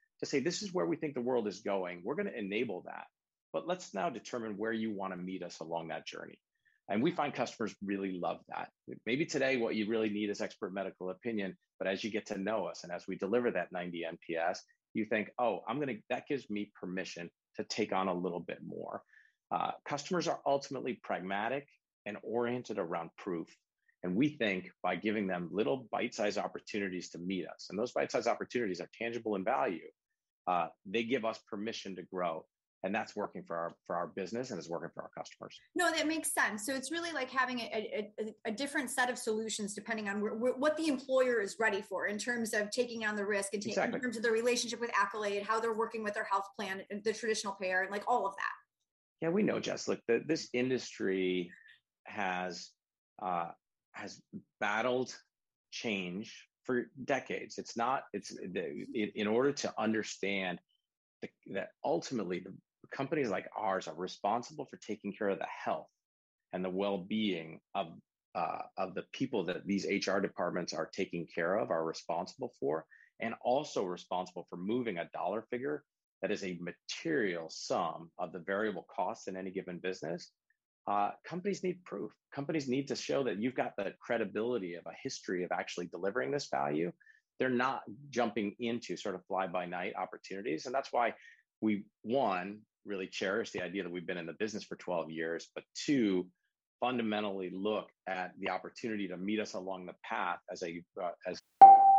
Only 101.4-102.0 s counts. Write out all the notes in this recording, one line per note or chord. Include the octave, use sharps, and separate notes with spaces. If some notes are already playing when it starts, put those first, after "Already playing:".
G5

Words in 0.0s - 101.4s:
to say, this is where we think the world is going. We're going to enable that. But let's now determine where you want to meet us along that journey. And we find customers really love that. Maybe today, what you really need is expert medical opinion. But as you get to know us and as we deliver that 90 NPS, you think, oh, I'm going to, that gives me permission to take on a little bit more. Uh, customers are ultimately pragmatic and oriented around proof. And we think by giving them little bite sized opportunities to meet us, and those bite sized opportunities are tangible in value, uh, they give us permission to grow. and that's working for our for our business and it's working for our customers no that makes sense so it's really like having a, a, a different set of solutions depending on where, where, what the employer is ready for in terms of taking on the risk and exactly. in terms of the relationship with accolade how they're working with their health plan the traditional payer and like all of that yeah we know jess. Look the, this industry has uh, has battled change for decades. It's not it's in order to understand that ultimately the companies like ours are responsible for taking care of the health and the well-being of uh, of the people that these HR departments are taking care of, are responsible for, and also responsible for moving a dollar figure that is a material sum of the variable costs in any given business. Uh, companies need proof. Companies need to show that you've got the credibility of a history of actually delivering this value. They're not jumping into sort of fly by night opportunities. And that's why we, one, really cherish the idea that we've been in the business for 12 years, but two, fundamentally look at the opportunity to meet us along the path as a uh, as